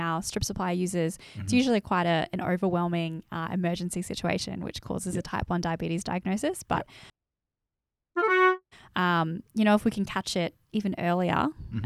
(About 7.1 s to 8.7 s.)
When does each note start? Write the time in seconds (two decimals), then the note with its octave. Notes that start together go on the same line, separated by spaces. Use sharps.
8.16 F4
8.22 A4
8.28 F#4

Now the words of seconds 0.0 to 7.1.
our Stripped Supply users. It's Mhm. usually quite a, an overwhelming uh, emergency situation, which causes a type 1 diabetes diagnosis. But,